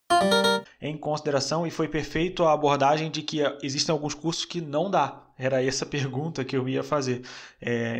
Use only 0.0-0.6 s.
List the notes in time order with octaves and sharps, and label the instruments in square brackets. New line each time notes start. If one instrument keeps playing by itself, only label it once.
[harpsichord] F4
G3
A#4
A#4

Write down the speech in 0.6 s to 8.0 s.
em consideração e foi perfeito a abordagem de que existem alguns cursos que não dá. Era essa pergunta que eu ia fazer. É,